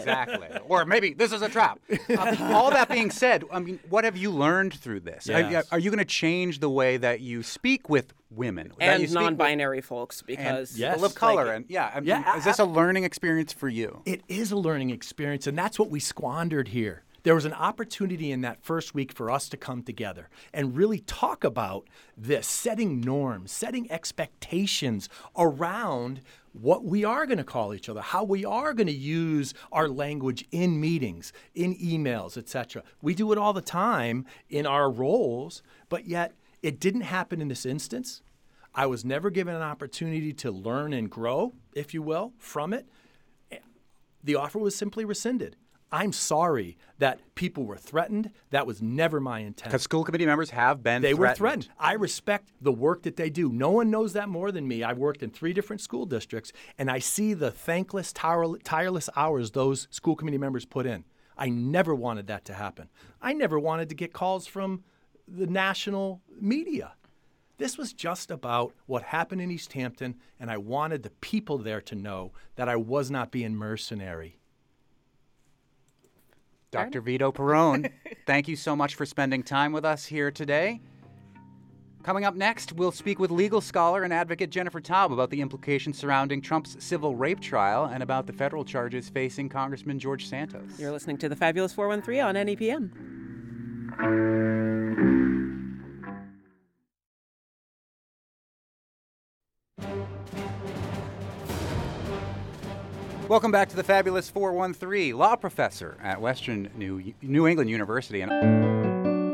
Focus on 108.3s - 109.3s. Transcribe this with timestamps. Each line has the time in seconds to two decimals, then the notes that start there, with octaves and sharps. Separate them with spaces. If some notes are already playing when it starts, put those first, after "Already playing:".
Already playing: D4 G5
108.42 A2
108.62 B3
108.83 F#3
109.05 D4